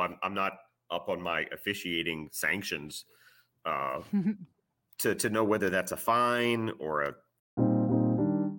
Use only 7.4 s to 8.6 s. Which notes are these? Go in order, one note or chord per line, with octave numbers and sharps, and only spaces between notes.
A#2 G3 C4 D#4
A#2 G3 C4 D#4
D#3 G3 D4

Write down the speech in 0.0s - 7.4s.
I'm I'm not up on my officiating sanctions uh, to to know whether that's a fine or a